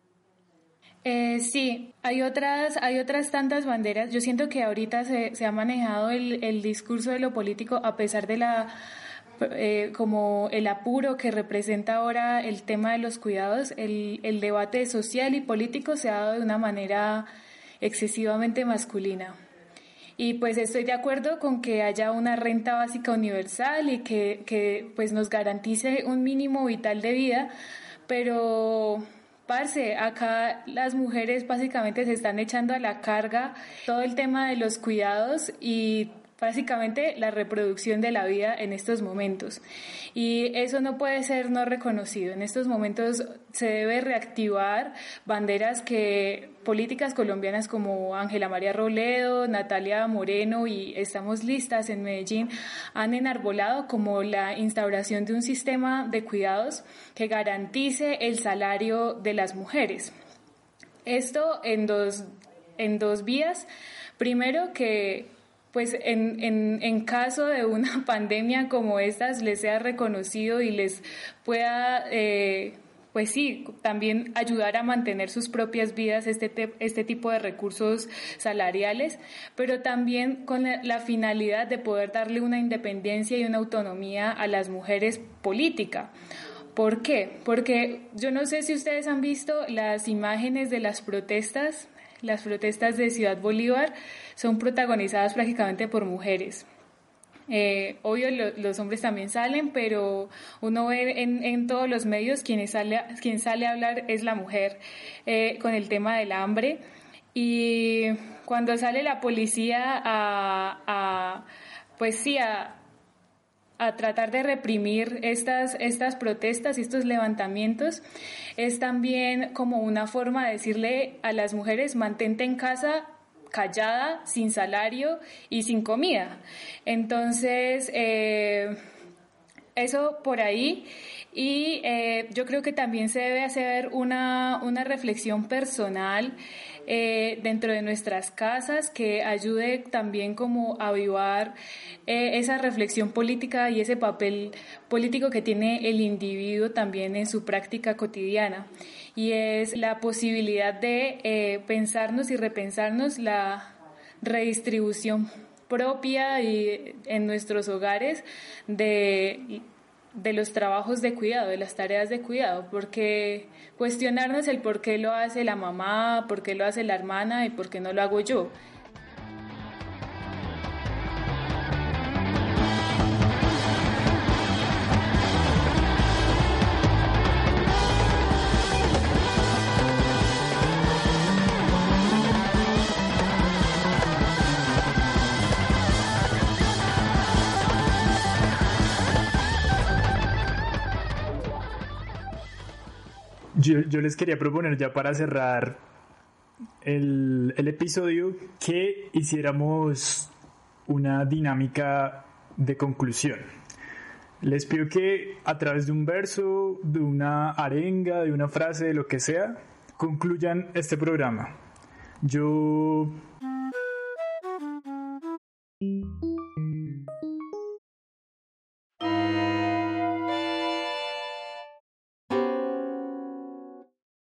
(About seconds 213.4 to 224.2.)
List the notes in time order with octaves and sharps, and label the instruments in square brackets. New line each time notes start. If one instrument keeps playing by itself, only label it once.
[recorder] C4
B4
E5
F#4
D4
C#4
E4
[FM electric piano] G3
E2
E4
D6
D#3
D#3
C#3
D#5
D#4
C#6
G#4
[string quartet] G#2 D#4 [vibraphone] E4 [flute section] B4 F5 B5
[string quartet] D5 A5
[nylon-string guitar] B3 C#4 F#4 G4 A#4 C5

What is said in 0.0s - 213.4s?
Eh, sí, hay otras, hay otras tantas banderas. Yo siento que ahorita se, ha manejado el, el, discurso de lo político a pesar de la eh, como el apuro que representa ahora el tema de los cuidados, el, el debate social y político se ha dado de una manera excesivamente masculina. Y pues estoy de acuerdo con que haya una renta básica universal y que, que pues nos garantice un mínimo vital de vida, pero parce, acá las mujeres básicamente se están echando a la carga todo el tema de los cuidados y básicamente la reproducción de la vida en estos momentos. Y eso no puede ser no reconocido. En estos momentos se debe reactivar banderas que políticas colombianas como Ángela María Roledo, Natalia Moreno y Estamos Listas en Medellín han enarbolado como la instauración de un sistema de cuidados que garantice el salario de las mujeres. Esto en dos, en dos vías. Primero, que pues en, en, en, caso de una pandemia como estas les sea reconocido y les pueda, eh, pues sí, también ayudar a mantener sus propias vidas este, este tipo de recursos salariales, pero también con la, la finalidad de poder darle una independencia y una autonomía a las mujeres política. ¿Por qué? Porque yo no sé si ustedes han visto las imágenes de las protestas las protestas de Ciudad Bolívar son protagonizadas prácticamente por mujeres. Eh, obvio, los hombres también salen, pero uno ve en, todos los medios quien sale, quien sale a hablar es la mujer eh, con el tema del hambre. Y cuando sale la policía a, a pues sí, a, a tratar de reprimir estas, estas protestas y estos levantamientos es también como una forma de decirle a las mujeres mantente en casa callada, sin salario y sin comida. Entonces, eh, eso por ahí. Y eh, yo creo que también se debe hacer una, una reflexión personal eh, dentro de nuestras casas que ayude también como a avivar esa reflexión política y ese papel político que tiene el individuo también en su práctica cotidiana. Y es la posibilidad de eh, pensarnos y repensarnos la redistribución propia y en nuestros hogares de de los trabajos de cuidado, de las tareas de cuidado, porque cuestionarnos el por qué lo hace la mamá, por qué lo hace la hermana y por qué no lo hago yo. Yo, les quería proponer ya para cerrar el, el episodio que hiciéramos una dinámica de conclusión. Les pido que a través de un verso, de una arenga, de una frase, de lo que sea, concluyan este programa. Yo,